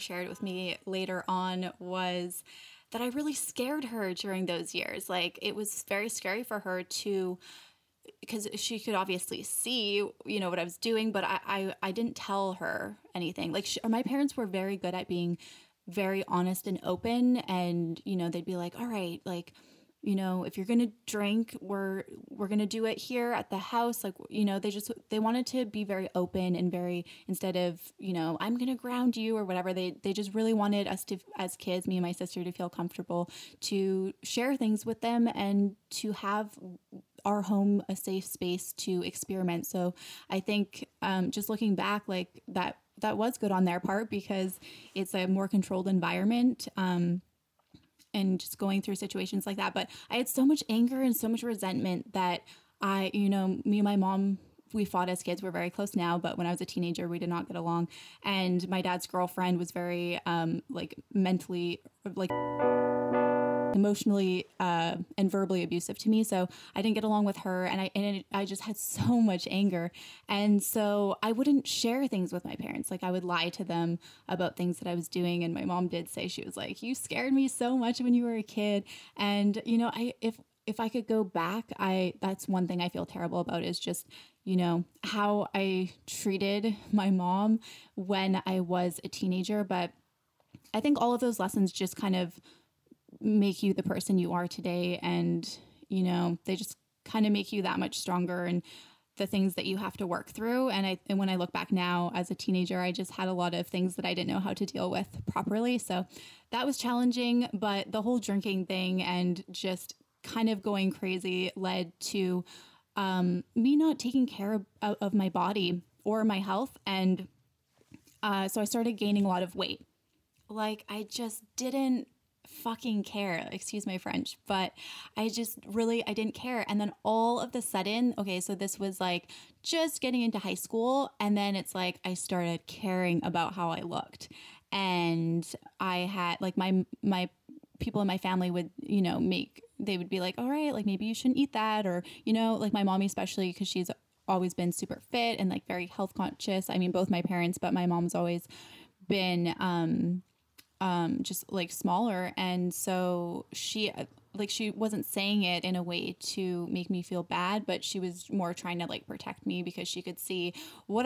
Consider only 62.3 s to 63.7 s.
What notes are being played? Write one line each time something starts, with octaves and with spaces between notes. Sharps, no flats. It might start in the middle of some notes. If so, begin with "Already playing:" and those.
Already playing: B2 B3 D4 B5
B2 B3 D4
B2 B3 D4